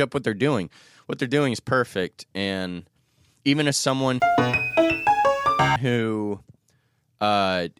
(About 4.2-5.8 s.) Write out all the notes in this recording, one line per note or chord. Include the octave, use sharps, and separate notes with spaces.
F5
B2
D#7
E4
E7
G#5
C#5
D6
C#2